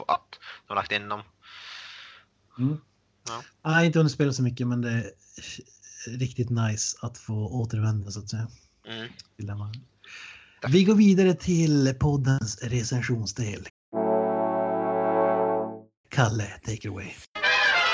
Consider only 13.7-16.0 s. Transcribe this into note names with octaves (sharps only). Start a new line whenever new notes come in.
A2 F#3 A3 C#4 E4